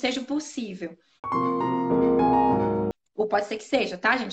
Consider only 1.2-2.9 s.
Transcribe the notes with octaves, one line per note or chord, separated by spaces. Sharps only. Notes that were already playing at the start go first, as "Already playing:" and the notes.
C#6
C3 F3 A#3 C6
C3 F3 A#3 A#5
C#2 C3 F3 A#3
C#2 C3 F3 A#3 G#5
A#5
G#2 F#3 A#3